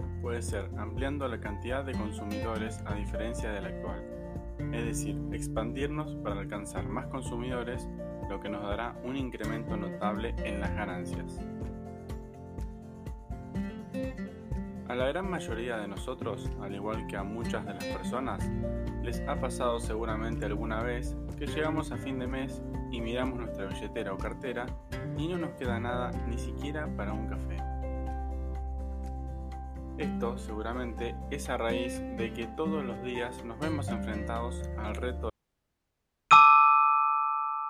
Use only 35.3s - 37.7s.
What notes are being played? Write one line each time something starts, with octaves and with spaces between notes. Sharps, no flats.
A5 D6 E6 D#7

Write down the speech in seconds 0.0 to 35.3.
puede ser ampliando la cantidad de consumidores a diferencia del actual, es decir, expandirnos para alcanzar más consumidores, lo que nos dará un incremento notable en las ganancias. A la gran mayoría de nosotros, al igual que a muchas de las personas, les ha pasado seguramente alguna vez que llegamos a fin de mes y miramos nuestra billetera o cartera y no nos queda nada ni siquiera para un café. Esto seguramente es a raíz de que todos los días nos vemos enfrentados al reto